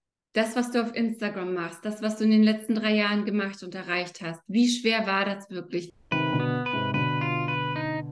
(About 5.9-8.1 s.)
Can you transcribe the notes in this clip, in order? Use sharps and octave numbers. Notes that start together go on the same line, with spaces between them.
C3 D#3 B4
B2 D3
B3
B4
G#2 C3
B2 D3 B4
F4
B4
D#4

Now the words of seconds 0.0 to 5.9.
das, was du auf Instagram machst, das, was du in den letzten drei Jahren gemacht und erreicht hast, wie schwer war das wirklich?